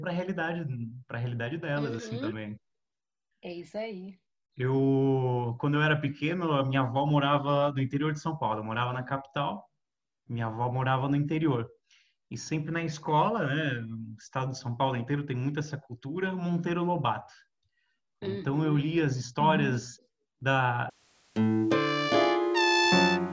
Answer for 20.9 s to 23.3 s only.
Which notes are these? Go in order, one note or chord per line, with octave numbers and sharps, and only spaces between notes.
A2
D3 C5 D5
D4 E4 F4 G#4
A5
F#2 F3 F#3